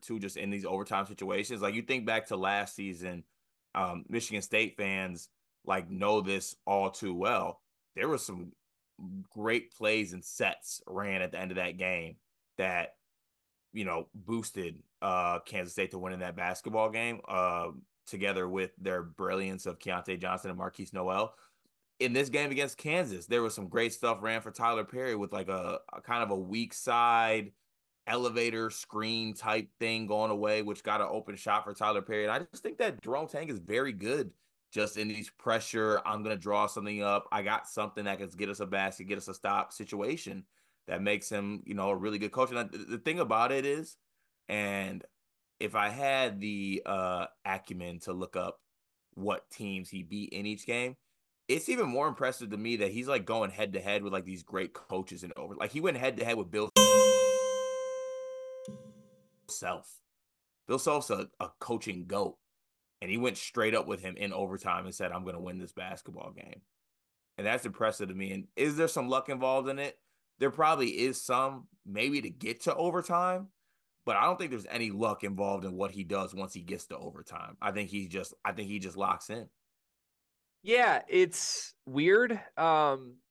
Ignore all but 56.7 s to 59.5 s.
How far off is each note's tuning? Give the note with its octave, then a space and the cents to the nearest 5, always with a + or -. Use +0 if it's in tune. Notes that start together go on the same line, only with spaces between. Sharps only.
C5 -10